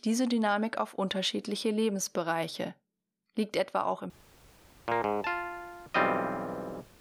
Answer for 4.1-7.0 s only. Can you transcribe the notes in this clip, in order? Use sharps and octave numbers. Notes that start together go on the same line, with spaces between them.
A#2 A#3
G#2
F4 A5
B1 E3 G3 C4 F4 D#5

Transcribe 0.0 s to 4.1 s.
diese Dynamik auf unterschiedliche Lebensbereiche, liegt etwa auch im